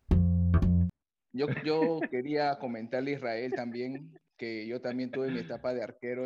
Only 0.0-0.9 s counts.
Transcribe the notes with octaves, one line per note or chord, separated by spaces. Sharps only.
F2
E2
F2